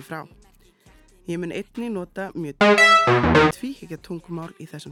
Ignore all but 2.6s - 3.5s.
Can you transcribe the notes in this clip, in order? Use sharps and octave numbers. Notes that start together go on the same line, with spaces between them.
G#3
E5
B2
E2
D#3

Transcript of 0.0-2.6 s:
því frá. Ég mun einni nota mjög